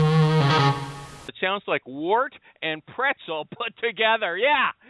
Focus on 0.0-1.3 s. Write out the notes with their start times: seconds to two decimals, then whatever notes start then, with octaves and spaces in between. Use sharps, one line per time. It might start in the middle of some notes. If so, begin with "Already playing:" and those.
Already playing: D#3
0.40 C#3
0.50 D#3
0.59 C#3